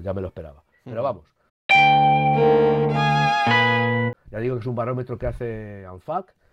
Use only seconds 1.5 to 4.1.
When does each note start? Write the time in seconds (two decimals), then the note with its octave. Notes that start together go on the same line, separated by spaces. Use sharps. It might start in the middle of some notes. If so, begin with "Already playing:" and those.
1.71 D2 G5
2.34 D3 D#3 A#3
2.91 F5 G#5 D#6
3.47 A#2 B4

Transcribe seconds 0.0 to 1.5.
ya me lo esperaba. Pero vamos,